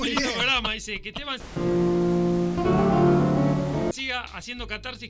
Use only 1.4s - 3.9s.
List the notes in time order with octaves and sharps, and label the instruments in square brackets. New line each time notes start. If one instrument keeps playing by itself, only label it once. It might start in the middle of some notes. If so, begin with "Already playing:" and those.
[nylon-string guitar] C3 F3 A#3 D4
F4
D3 F#3 A3 F#4
G4
F4
B3
C4
C#4
D4
F3 A3 D#4